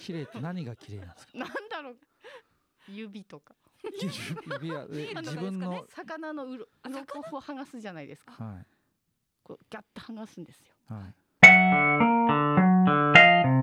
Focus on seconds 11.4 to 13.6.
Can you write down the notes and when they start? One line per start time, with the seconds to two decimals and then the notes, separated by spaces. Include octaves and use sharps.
11.43 F#3 E5 F#5
11.72 D3
12.00 A#3
12.29 D3
12.57 F#3
12.87 D3
13.15 F3 D#5 F5
13.44 C3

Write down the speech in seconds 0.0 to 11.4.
綺麗って何が綺麗なんですか？なんだろう。指とか。指は自分の、魚のうろ鱗を剥がすじゃないですか、はい、こうギャッと剥がすんですよ、は